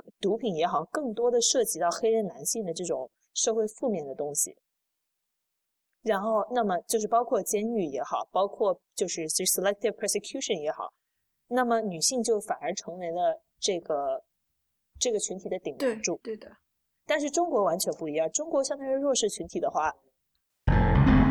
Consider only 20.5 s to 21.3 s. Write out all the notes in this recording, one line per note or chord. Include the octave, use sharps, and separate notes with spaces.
F1 A2
C#2
F1 D2 G#2 C4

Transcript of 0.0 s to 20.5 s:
毒品也好，更多的涉及到黑人男性的这种社会负面的东西。然后，那么就是包括监狱也好，包括就是就 selective persecution 也好，那么女性就反而成为了这个这个群体的顶梁柱。对的。但是中国完全不一样，中国相对于弱势群体的话。